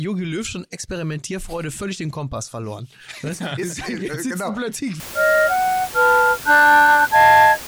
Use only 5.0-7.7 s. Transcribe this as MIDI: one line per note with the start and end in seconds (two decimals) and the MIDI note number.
5.15 5.50 73
5.15 5.50 75
5.15 5.50 89
5.50 5.83 78
5.94 6.32 71
5.94 6.32 81
5.94 6.32 89
6.45 7.04 62
6.45 7.04 81
6.45 7.04 90
6.45 7.04 91
7.12 7.52 75
7.12 7.52 77
7.12 7.52 81
7.12 7.52 92